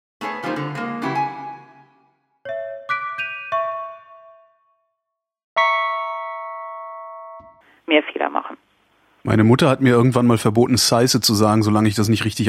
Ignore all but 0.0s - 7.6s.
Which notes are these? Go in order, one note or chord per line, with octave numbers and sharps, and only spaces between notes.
A3 B3 G#4 B4 C#5
E3 F3 G3 A#3 D#4 C5
D3
G#3 A#3
C#3 E3 F#3 E4 G4
G#5
C#5 E5
D6 F#6 B6 D7
G6 D#7 F7
E5 C#6
E5 A#5 C#6 B6